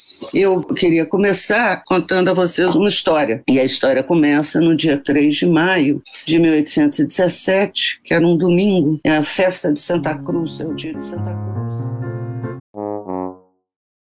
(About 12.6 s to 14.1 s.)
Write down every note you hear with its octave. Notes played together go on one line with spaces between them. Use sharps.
G#2
F#2